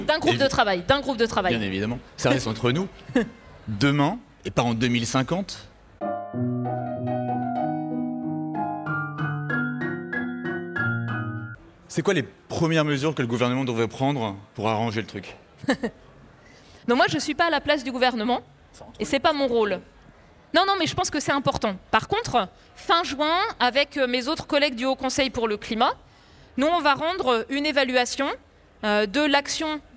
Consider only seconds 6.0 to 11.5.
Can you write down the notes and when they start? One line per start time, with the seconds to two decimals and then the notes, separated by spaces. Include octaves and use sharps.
6.01 G#3 D5 F5
6.33 B2
6.65 B3 D#5 F#5
6.77 F5
6.86 D#5
6.96 B2
7.07 D#5 F#5
7.28 B3 F#5
7.42 F5
7.55 D#3 D#5 F#5
7.91 B3
8.23 D#3
8.54 G#3 F5 G#5
8.86 D3 D6 F6
9.18 D3 D#6 F#6
9.50 B3 F6 G#6
9.81 F3 F#6 A#6
10.13 B3 G#6 B6
10.44 F3 F#6 A#6
10.76 A#2 F6 G#6
11.08 G#2 D#6 F#6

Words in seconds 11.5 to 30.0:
C'est quoi les premières mesures que le gouvernement devrait prendre pour arranger le truc? Non, moi je ne suis pas à la place du gouvernement et c'est pas mon rôle. Non, non, mais je pense que c'est important. Par contre, fin juin, avec euh, mes autres collègues du Haut Conseil pour le climat, nous on va rendre une évaluation euh, de l'action